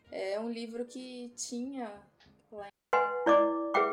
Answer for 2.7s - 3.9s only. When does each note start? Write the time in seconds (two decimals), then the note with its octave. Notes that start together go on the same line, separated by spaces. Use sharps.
2.93 B4 D#5 F#5 G#5 C6
3.26 E4 D5 D#5 D6
3.74 G#4 B4 E5 F#5 G5 D6